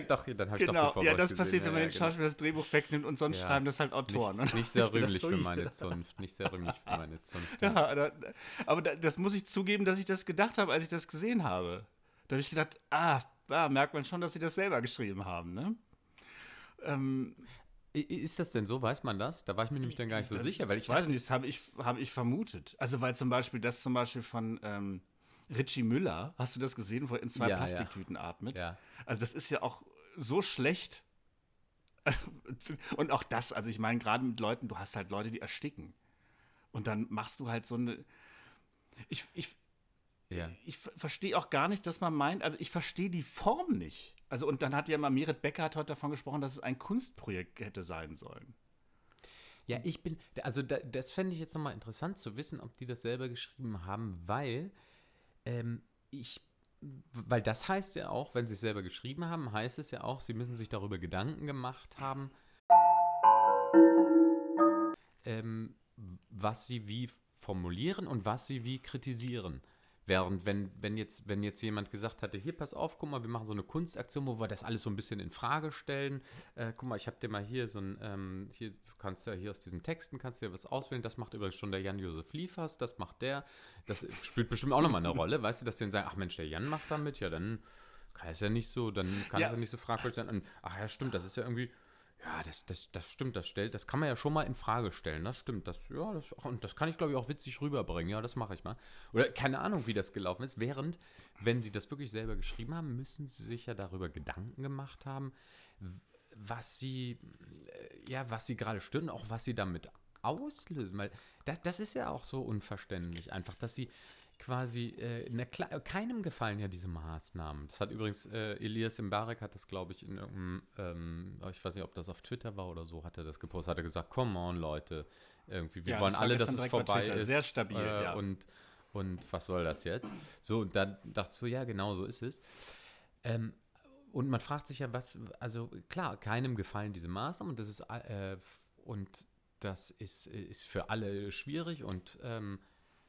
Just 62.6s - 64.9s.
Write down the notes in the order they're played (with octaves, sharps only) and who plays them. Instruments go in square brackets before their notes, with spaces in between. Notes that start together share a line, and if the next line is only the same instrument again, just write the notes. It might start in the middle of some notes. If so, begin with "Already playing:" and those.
[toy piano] F5 A5 A#5
C#5 A5 B5 C6
B4 C#5
E4 B4 C#5
D#4
E4 D5 D#6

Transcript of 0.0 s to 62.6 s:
Doch, dann habe ich doch den genau, ja, Vorbericht das gesehen. passiert, wenn man ja, den genau. Schauspieler das Drehbuch wegnimmt und sonst Ja. schreiben das halt Autoren. Nicht, nicht sehr rühmlich für meine Zunft. Nicht sehr rühmlich für meine Zunft. Ja, da, aber da, das muss ich zugeben, dass ich das gedacht habe, als ich das gesehen habe. Da habe ich gedacht, ah, da merkt man schon, dass sie das selber geschrieben haben, ne? Ähm, ist das denn so? Weiß man das? Da war ich mir nämlich dann gar nicht so sicher, weil ich. Weiß nicht, das habe ich, hab ich vermutet. Also, weil zum Beispiel das zum Beispiel von ähm, Richie Müller, hast du das gesehen, wo er in zwei ja, Plastiktüten ja. atmet? Ja. Also, das ist ja auch so schlecht. Und auch das, also ich meine, gerade mit Leuten, du hast halt Leute, die ersticken. Und dann machst du halt so eine. Ich, ich, ja. ich verstehe auch gar nicht, dass man meint, also ich verstehe die Form nicht. Also, und dann hat ja mal Merit Becker hat heute davon gesprochen, dass es ein Kunstprojekt hätte sein sollen. Ja, ich bin, also da, das fände ich jetzt nochmal interessant zu wissen, ob die das selber geschrieben haben, weil ähm, ich, weil das heißt ja auch, wenn sie es selber geschrieben haben, heißt es ja auch, sie müssen sich darüber Gedanken gemacht haben,